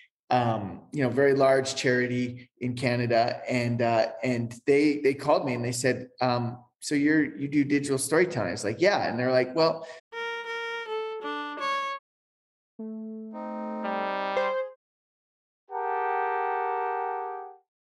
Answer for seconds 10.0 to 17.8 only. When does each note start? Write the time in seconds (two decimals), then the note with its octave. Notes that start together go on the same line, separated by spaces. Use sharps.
10.14 A#4
10.46 A#4
10.88 A4
11.22 D4
11.60 C#5
12.79 A3
13.33 C4 D#4
13.84 G3
14.37 G#4 C5
15.71 G4 G#4 A#4 F#5 G5 A5